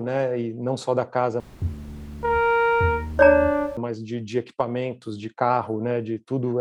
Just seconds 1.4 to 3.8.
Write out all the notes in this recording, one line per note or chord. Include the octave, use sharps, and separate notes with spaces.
D2
A#4
D#2
D4 C#5 D5 A#5